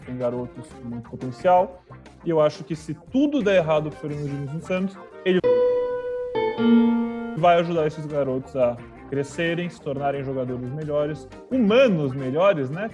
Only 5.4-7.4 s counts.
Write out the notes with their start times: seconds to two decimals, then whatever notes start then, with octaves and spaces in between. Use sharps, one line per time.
5.44 B4
6.35 A4
6.58 A#3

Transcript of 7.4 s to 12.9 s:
vai ajudar esses garotos a crescerem, se tornarem jogadores melhores, humanos melhores, né?